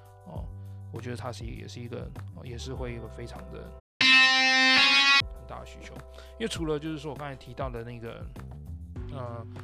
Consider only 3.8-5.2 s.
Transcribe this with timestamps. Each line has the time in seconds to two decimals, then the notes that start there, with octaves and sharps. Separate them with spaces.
4.01 C4
4.76 C#4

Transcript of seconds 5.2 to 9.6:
很大的需求，因为除了就是说我刚才提到的那个呃